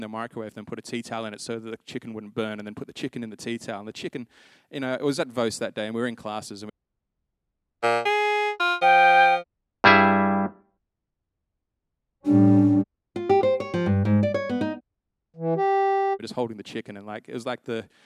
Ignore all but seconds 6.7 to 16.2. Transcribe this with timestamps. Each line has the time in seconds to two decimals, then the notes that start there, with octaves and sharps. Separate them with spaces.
7.83 A#2
8.06 G#4
8.60 F4
8.82 F3 G5
9.84 G2 G3 E4 G#4 E5
12.26 A2 G3 C#4 D4
13.16 F4
13.29 G4
13.43 C5
13.60 C#5
13.74 F3
13.86 G2
14.05 G#2
14.23 D5
14.34 C#5
14.49 B3
14.61 D#4
15.36 E3
15.57 G4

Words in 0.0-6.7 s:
the microwave, and then put a tea towel in it so that the chicken wouldn't burn, and then put the chicken in the tea towel. And the chicken, you know, it was at Vos that day, and we were in classes, and we